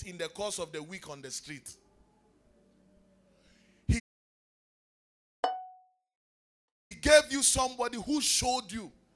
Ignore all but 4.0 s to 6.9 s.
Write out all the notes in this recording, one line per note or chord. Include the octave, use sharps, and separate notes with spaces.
F#5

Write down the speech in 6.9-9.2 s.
gave you somebody who showed you